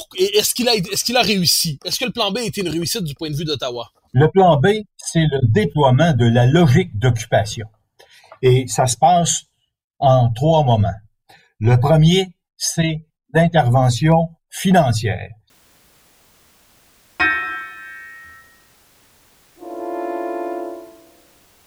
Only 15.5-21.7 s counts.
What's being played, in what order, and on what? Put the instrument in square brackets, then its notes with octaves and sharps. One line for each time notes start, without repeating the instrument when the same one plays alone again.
[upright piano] E6 G6 A6 A#6 C#7 D#7
[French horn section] C#4 D4 E4 F4 A4 B4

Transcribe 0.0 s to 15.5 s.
est-ce qu'il a, est-ce qu'il a réussi? Est-ce que le plan B a été une réussite du point de vue d'Ottawa? Le plan B, c'est le déploiement de la logique d'occupation. Et ça se passe en trois moments. Le premier, c'est l'intervention financière.